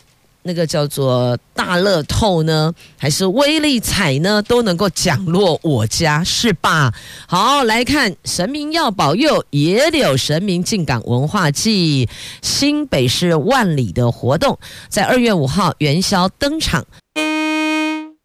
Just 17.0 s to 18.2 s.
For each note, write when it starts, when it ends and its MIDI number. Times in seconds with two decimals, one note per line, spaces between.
17.16 18.08 63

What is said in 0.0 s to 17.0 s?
那个叫做大乐透呢，还是威力彩呢，都能够奖落我家，是吧？好，来看神明要保佑，也有神明进港文化季，新北市万里的活动，在二月五号元宵登场。